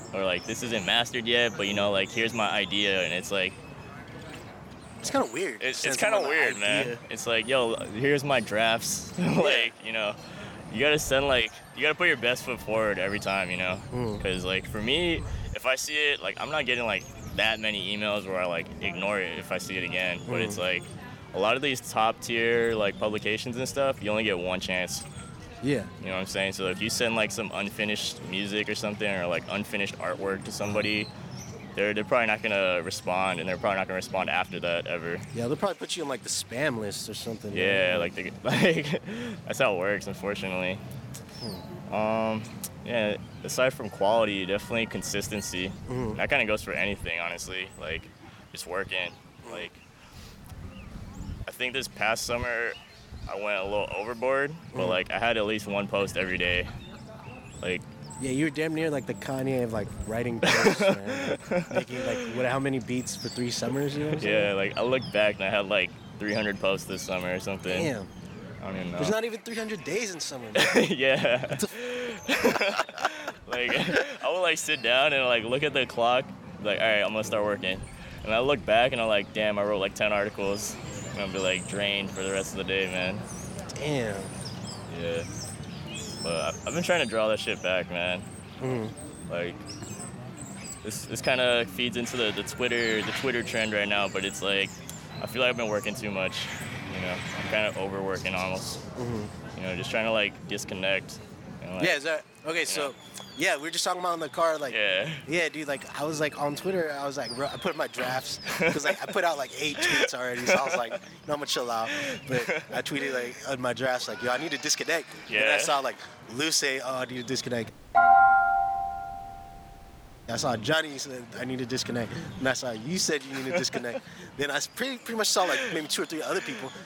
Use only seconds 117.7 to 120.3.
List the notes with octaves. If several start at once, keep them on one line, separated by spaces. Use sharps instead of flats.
F5 G5 C6 F6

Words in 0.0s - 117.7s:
or like this isn't mastered yet, but you know, like here's my idea," and it's like It's kind of weird. it's, it's kind of weird, an man. It's like, "Yo, here's my drafts," like you know, you gotta send like you gotta put your best foot forward every time, you know, Mm. because like for me, if I see it, like I'm not getting like that many emails where I like ignore it if I see it again, but it's Mm. like a lot of these top tier like publications and stuff, you only get one chance. Yeah. You know what I'm saying? So if you send like some unfinished music or something or like unfinished artwork to somebody, they're they're probably not gonna respond, and they're probably not gonna respond after that ever. Yeah, they'll probably put you on like the spam list or something. Yeah, like they, like that's how it works, unfortunately. Um, yeah. Aside from quality, definitely consistency. Mhm. That kind of goes for anything, honestly. Like just working. Like I think this past summer I went a little overboard, but Mhm. like I had at least one post every day. Like Yeah, you were damn near like the Kanye of like writing posts, man. Like, making like what? How many beats for three summers? You know? What I'm saying? yeah, like I look back and I had like 300 posts this summer or something. Damn. I don't even know. There's not even 300 days in summer. Yeah. like I would like sit down and like look at the clock, like all right, I'm gonna start working, and I look back and I'm like, damn, I wrote like 10 articles, and I'll be like drained for the rest of the day, man. Damn. Yeah. But I- I've been trying to draw that shit back, man. Mhm. Like. This, this kind of feeds into the, the Twitter the Twitter trend right now, but it's like I feel like I've been working too much. You know, I'm kind of overworking almost. Mhm. You know, just trying to like disconnect. And, like, Yeah, is that Okay, so yeah, we were just talking about in the car, like Yeah. yeah, dude. Like I was like on Twitter, I was like, I put in my drafts because like I put out like eight tweets already, so I was like, no, I'm gonna chill out. But I tweeted like on my drafts, like, yo, I need to disconnect. And I Yeah. saw like Lou say, oh, I need to disconnect.